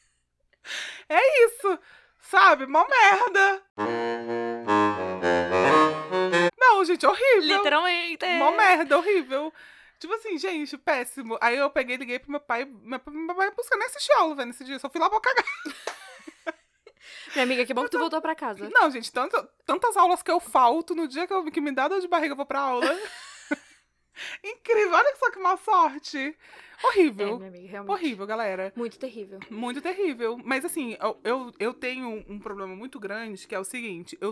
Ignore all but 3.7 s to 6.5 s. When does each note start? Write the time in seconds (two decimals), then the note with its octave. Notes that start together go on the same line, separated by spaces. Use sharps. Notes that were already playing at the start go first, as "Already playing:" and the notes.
3.78 G#2
3.86 A#2
4.26 A#2
4.67 G#2
4.94 F#2
5.22 F2
5.50 F#2
5.65 C#3
5.70 D#3
6.11 F#3
6.32 F3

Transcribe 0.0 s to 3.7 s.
é isso. Sabe? Mó merda.